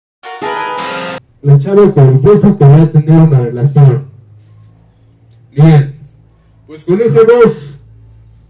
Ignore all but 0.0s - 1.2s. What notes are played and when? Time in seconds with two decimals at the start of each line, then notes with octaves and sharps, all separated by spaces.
0.23 F4 F#4 A#4
0.42 G#4 A#4 B4 E5 A5
0.56 D#5 G#5
0.78 C2 F3 E5
0.91 F5